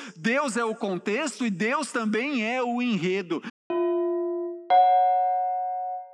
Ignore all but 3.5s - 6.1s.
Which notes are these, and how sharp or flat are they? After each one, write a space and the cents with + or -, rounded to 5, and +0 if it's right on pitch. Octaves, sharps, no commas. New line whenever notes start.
F4 +0 E5 +0
C#5 +0 F#5 -15 A#5 +0